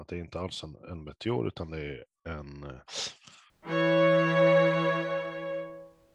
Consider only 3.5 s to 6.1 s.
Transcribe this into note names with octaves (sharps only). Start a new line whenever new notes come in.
E3 C#5